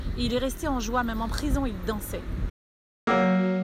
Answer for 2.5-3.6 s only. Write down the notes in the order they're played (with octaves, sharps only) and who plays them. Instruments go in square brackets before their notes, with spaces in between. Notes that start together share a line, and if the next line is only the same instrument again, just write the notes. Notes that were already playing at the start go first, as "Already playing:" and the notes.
[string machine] F#3 [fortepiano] A#3 [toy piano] C#5 F#5 E6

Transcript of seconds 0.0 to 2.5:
Et il est resté en joie, même en prison, il dansait.